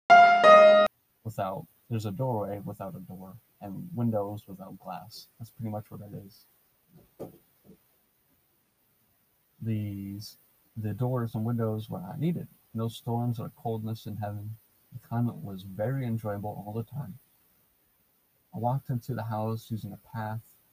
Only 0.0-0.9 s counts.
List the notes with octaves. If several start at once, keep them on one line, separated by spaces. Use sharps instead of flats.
F5
D#5